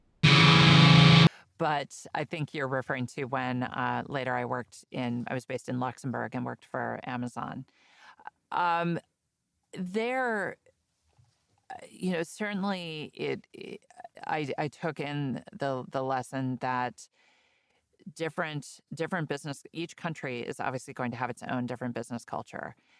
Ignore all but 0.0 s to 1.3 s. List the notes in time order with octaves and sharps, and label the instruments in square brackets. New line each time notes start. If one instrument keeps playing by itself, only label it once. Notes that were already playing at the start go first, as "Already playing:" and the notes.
[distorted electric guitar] C#3 E3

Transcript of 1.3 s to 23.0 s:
But I think you're referring to when uh, later I worked in I was based in Luxembourg and worked for Amazon. Um, there you know, certainly it, it, I, I took in the the lesson that different different business each country is obviously going to have its own different business culture